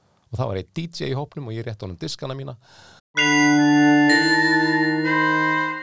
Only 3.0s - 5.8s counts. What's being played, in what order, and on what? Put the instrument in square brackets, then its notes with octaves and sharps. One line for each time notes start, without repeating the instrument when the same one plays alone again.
[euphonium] D3 [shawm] B5 [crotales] F#6 C7 F7
[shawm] A5
[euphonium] D#3 [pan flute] E4 [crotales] A#6
[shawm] C5 [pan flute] B5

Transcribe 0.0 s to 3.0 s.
og það var eitt DJ í hópnum og ég rétti honum diskana mína.